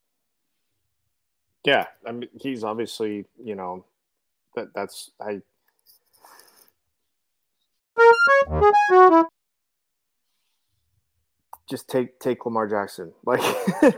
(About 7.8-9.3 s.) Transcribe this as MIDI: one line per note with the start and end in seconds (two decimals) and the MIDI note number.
7.98 8.11 70
8.12 8.26 89
8.28 8.41 73
8.47 8.60 39
8.61 8.69 68
8.73 8.90 80
8.91 9.08 66
9.10 9.21 64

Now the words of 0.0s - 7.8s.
Yeah, I mean, he's obviously, you know, that that's I